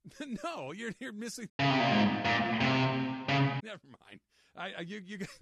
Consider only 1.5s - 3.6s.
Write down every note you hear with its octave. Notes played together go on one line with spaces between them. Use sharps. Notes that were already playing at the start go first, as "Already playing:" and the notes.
C#3
C3
A#2
G#2
A#2
C3
C#3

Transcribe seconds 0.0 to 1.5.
no, you're you're missing.